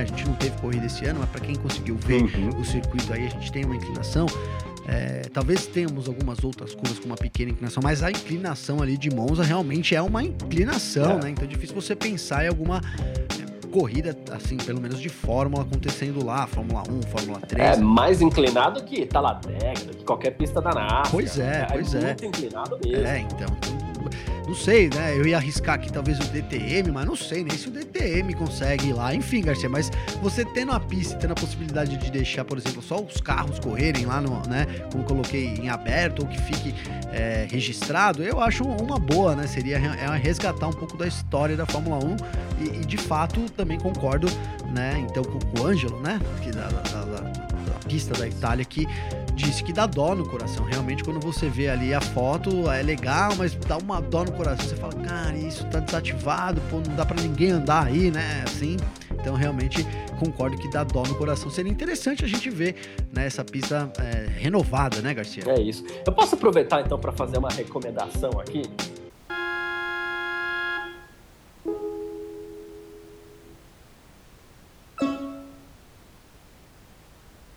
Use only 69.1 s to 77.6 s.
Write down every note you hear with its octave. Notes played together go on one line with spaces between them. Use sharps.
F4 G#5
E4 G#4
C#4 C#5 E5 E6